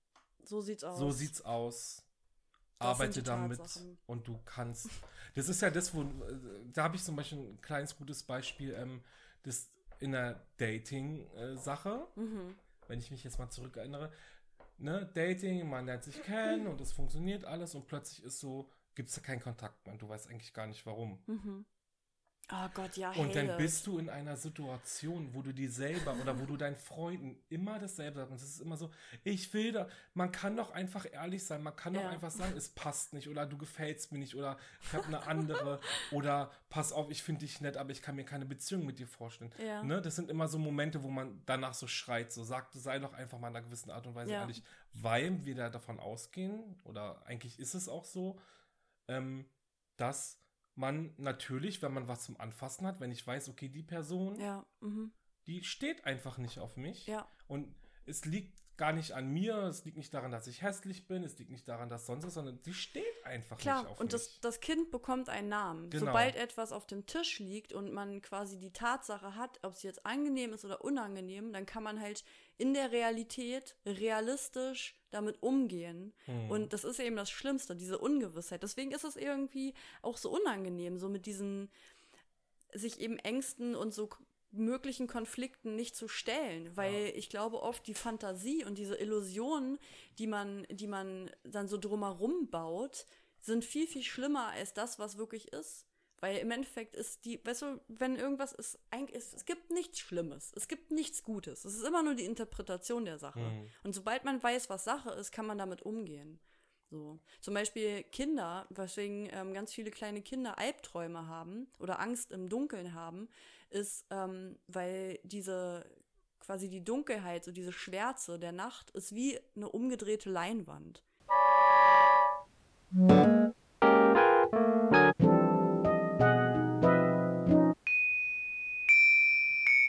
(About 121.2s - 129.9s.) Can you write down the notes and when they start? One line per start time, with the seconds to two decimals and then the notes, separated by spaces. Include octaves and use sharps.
121.30 C#5 D5 G#5 B5
122.92 F#3
123.09 D3 B3
123.23 G#3 A#3
123.82 G#3 A#3 C#4 G4 A#4
124.15 F4 G#4 A#4 B4 G5 G#5
124.53 A3 A#3
124.91 D3 F#3 A#4 G#5 D#6 G#6
125.20 E3 F3 G3 C4 D4 A4
125.85 D#5
126.19 B2 G#4 D#5 F#5
126.55 D#4
126.82 F3 C4 B4 D#5 E5
127.47 F3 C#4 D#4
127.87 D#7
128.89 D7
129.67 C#7